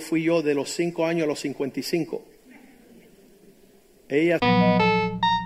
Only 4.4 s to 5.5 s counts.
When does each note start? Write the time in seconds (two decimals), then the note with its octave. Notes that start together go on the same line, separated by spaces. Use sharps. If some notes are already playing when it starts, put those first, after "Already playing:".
4.42 A#2 F3 F#3 B3
4.61 D#5
4.79 A4
5.23 A#5